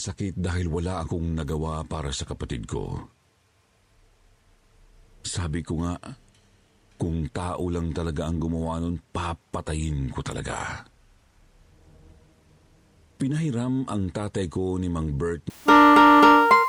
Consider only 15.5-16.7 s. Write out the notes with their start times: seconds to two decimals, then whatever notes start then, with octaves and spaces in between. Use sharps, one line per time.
15.68 D4 A#4
15.96 A#4
16.22 A#4
16.51 C6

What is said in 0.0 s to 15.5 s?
sakit dahil wala akong nagawa para sa kapatid ko. Sabi ko nga, kung tao lang talaga ang gumawa nun, papatayin ko talaga. Pinahiram ang tatay ko ni Mang Bert